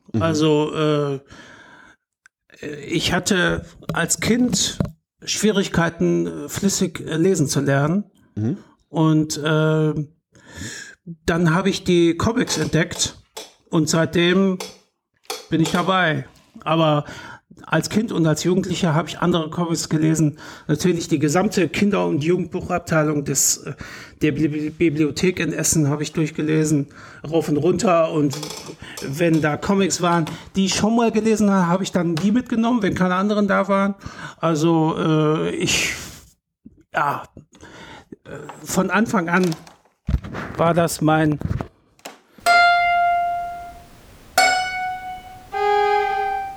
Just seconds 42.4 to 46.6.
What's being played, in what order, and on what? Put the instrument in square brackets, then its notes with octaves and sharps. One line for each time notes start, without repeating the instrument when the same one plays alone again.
[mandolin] F5
F#5
[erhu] G#4 [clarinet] G5